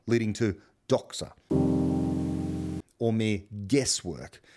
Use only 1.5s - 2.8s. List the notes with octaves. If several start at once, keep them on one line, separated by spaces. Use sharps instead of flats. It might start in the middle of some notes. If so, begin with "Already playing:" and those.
F2 C3 D#3 G3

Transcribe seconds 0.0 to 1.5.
leading to doxa,